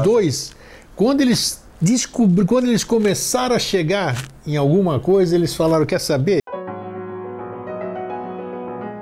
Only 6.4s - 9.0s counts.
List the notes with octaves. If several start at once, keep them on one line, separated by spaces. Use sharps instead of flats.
B4
F#3 C#5
G#2
F#3
F#3
F#3
B3
A#1
B3
F#3 D#5
F#3 E5
F#3 F#5
B3 G#5
F#3
B3
B3
A#1
G#3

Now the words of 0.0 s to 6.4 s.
dois, quando eles descobri, quando eles começaram a chegar em alguma coisa, eles falaram: quer saber?